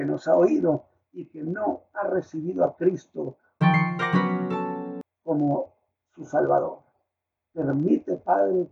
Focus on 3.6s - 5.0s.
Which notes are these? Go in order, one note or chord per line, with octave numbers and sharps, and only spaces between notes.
D#3 F3 G5 C#6 A6
F3 C7 C#7
A#4 C5 F#5 D6 A#6
F#3 B3 C#4 F#4 B4
A4 A5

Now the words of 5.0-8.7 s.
como su Salvador. Permite, Padre,